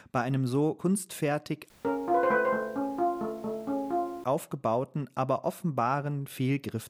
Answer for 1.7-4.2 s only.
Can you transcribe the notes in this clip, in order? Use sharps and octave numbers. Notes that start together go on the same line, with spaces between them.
C#4 A#4
F4
B4
C5
A3 B4
C5
A3
C#4
F4
A3
A3
C#4
F4